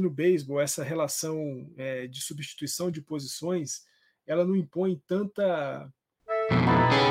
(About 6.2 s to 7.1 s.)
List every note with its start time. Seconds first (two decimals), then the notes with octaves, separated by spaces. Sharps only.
6.29 A4 E5
6.51 F2 B2
6.67 B3 D#4 E4 G4 A4 B4
6.91 C#4 G#4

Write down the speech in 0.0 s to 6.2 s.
no beisebol essa relação é, de substituição de posições ela não impõe tanta,